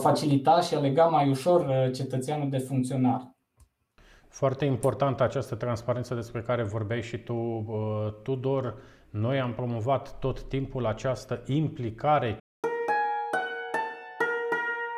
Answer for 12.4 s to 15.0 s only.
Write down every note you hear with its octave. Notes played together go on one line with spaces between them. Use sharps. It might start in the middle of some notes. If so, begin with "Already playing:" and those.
A#4
G#5
F#5
A5
A#4
A#4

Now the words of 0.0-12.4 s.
facilita și a lega mai ușor cetățeanul de funcționar. Foarte importantă această transparență despre care vorbeai și tu, uh, Tudor. Noi am promovat tot timpul această implicare